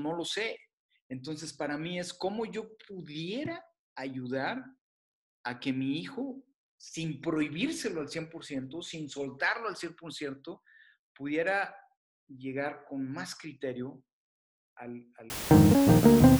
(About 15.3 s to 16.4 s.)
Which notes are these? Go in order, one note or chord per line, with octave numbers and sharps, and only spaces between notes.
F2 G#2 D3 D#3
A#3 C#4
D#1 A#1 D#2 D#3
D2 A#3
D#2 B2 C4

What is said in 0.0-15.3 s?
no lo sé. Entonces, para mí es cómo yo pudiera ayudar a que mi hijo sin prohibírselo al 100%, sin soltarlo al 100%, pudiera llegar con más criterio al,